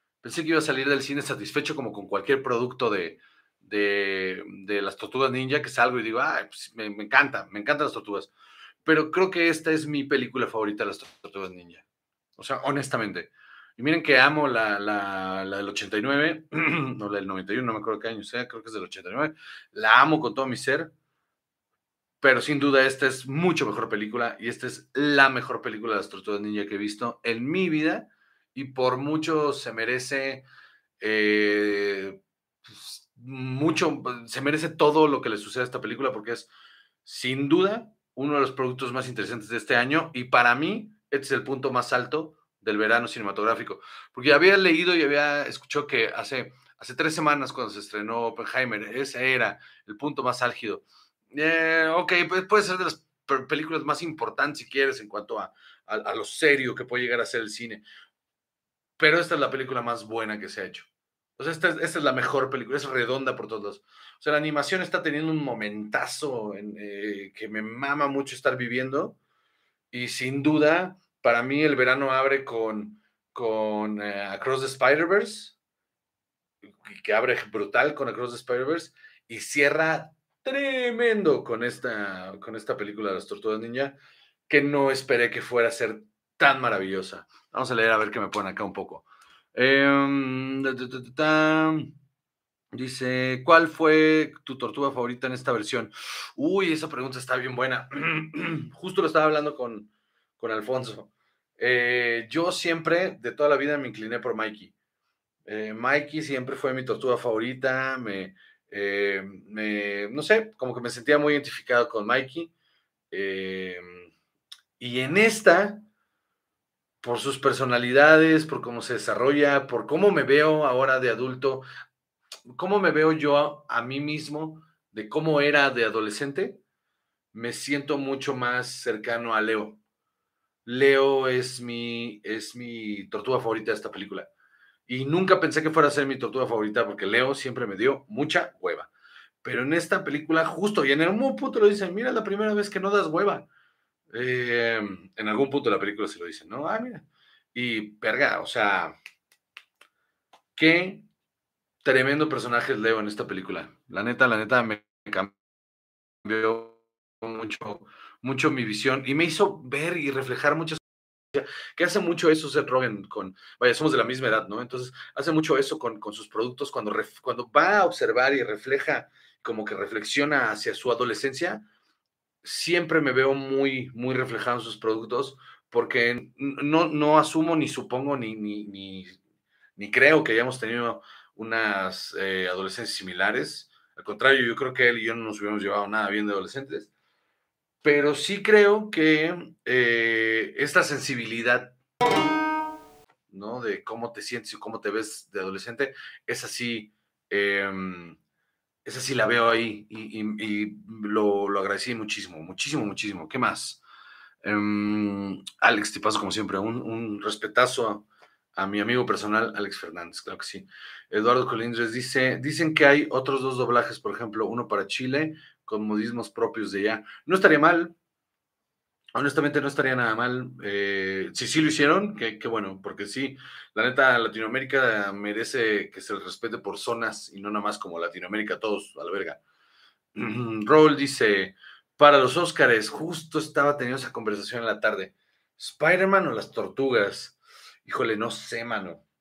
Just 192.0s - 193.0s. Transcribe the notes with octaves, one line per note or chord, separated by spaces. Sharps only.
B3
A3
G3
D#4